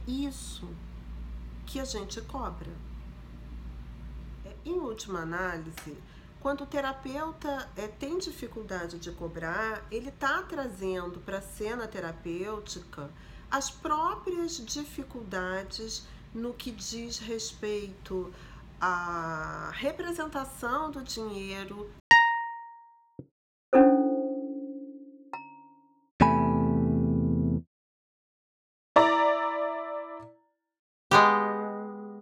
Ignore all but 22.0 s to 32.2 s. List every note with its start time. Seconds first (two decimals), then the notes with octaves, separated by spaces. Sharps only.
22.11 A#5
23.73 C#4 D4 E4 A4 C5
25.33 A#5
26.21 E2 C3 A3 G#5 B5
28.96 E4 D5 A#5
31.11 G#3 B3 G4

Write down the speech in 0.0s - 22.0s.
isso que a gente cobra. Em última análise, quando o terapeuta é, tem dificuldade de cobrar, ele está trazendo para a cena terapêutica as próprias dificuldades no que diz respeito a representação do dinheiro,